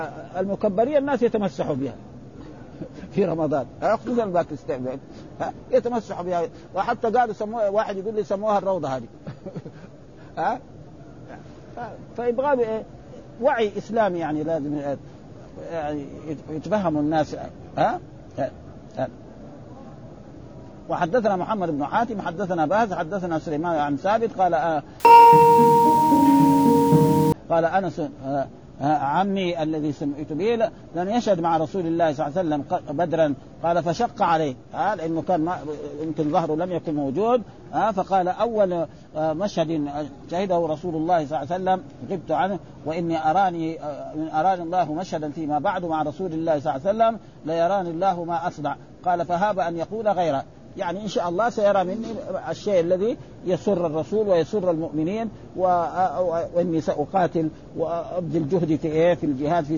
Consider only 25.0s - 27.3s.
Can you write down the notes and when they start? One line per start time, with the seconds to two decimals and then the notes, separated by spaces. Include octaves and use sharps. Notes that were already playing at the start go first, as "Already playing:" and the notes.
25.05 A#4 A#5
25.32 D#3
25.58 A#3
25.85 D#4
26.11 C#4
26.39 D#3
26.65 A#3
26.92 D#3